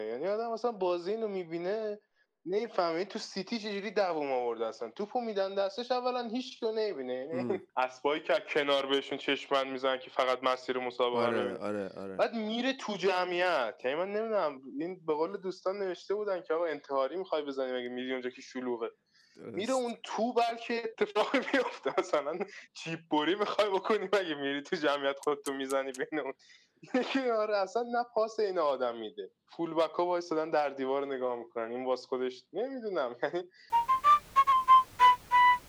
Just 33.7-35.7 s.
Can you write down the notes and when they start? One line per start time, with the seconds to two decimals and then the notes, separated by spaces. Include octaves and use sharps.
33.72 A#5
33.89 C6
34.04 D6
34.36 C#6
34.47 C#6
34.52 C6
34.68 C6
35.00 B5
35.32 B5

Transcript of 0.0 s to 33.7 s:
یعنی آدم مثلا بازی اینو می‌بینه نمی‌فهمه. تو سیتی چجوری دووم آورده اصلا؟ توپو میدن دستش اولا هیچ رو نمی‌بینه. یعنی اسبایی که از کنار بهشون چشمن می‌زنن که فقط مسیر مسابقه رو آره ببینن. آره آره. بعد میره تو جمعیت. یعنی من نمی‌دونم این به قول دوستان نوشته بودن که آقا انتحاری می‌خوای بزنی؟ مگه میری اونجا که شلوغه. میره اون تو بلکه اتفاقی میفته. مثلا چیپ بری می‌خوای بکنی مگه میری تو جمعیت خودتو می‌زنی بین اون؟ یکی آره اصلا نه پاس این آدم میده. فول بک ها وایسادن در دیوار نگاه می‌کنن. این واس خودش نمی‌دونم. یعنی